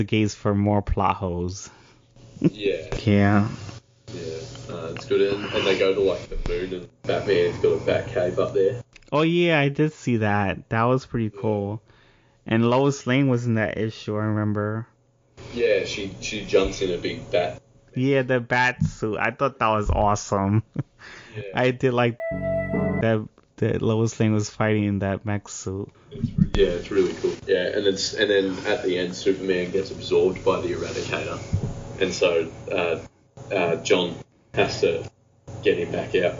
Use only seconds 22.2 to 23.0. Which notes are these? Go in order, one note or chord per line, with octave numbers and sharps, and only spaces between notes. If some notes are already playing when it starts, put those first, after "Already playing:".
Already playing: E5
F#1
F#2 D3 G#3 D4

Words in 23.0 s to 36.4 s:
that that Lois Lane was fighting in that mech suit. It's, yeah, it's really cool. Yeah, and it's and then at the end, Superman gets absorbed by the Eradicator, and so uh, uh, John has to get him back out